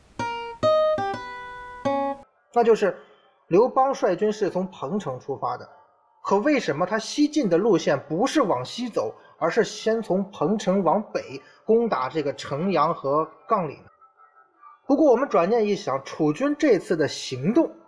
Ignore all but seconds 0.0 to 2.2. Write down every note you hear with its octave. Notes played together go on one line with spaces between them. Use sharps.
A#4
D#5
G4
B4
C#4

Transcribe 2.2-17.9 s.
那就是刘邦率军是从彭城出发的，可为什么他西进的路线不是往西走，而是先从彭城往北攻打这个城阳和杠里呢？不过我们转念一想，楚军这次的行动